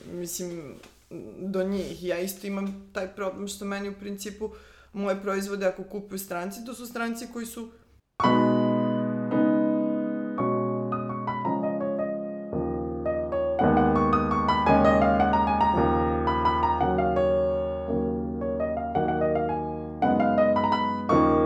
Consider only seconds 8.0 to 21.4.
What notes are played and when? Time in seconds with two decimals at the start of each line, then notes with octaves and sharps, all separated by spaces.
8.20 C#6
8.24 B2 G#3 B3 D#4 B5
9.31 C#3 G#3 B3 D#4
10.38 B2 G#3 C#4 C#6
10.92 D#6
11.09 C#6
11.27 B5
11.45 C#3 F3 G#3 C#4 A#5
11.63 D#5
11.81 C#5
11.99 D#5
12.52 D#2 C#3 F3
13.06 D#5
13.32 C#5
13.59 D#2 D#3 G#3 B3 D#4 F#5
13.77 F#5
13.96 C#6
14.13 D#6
14.31 C#6
14.48 B5
14.66 D#2 C#3 G#3 C#4 G#5
14.84 D#5
15.02 F5
15.20 F#5
15.33 A#5
15.47 G#5
15.61 A#5
15.74 D#2 C#3 F3
16.27 B5
16.45 B5
16.63 A#5
16.81 D#2 C#3 F#3 C#4 F#5
16.98 F5
17.16 C#5
17.88 D#2 C#3 F#3 A#3
18.41 C#5
18.60 D#5
18.77 F5
18.95 D#2 D#3 F#3 A#3 F#5
19.08 F#5
19.21 D#5
19.35 F5
19.49 G#5
20.02 F#2 C#3 G#3 B3 D#4 F#5
20.20 F5
20.38 D#5
20.56 B5
20.64 A#5
20.72 B5
21.09 D#2 C#3 F3 A#3 D#4 C#6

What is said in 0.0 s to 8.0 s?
mislim, do njih. Ja isto imam taj problem što meni u principu moje proizvode ako kupuju stranci, to su stranci koji su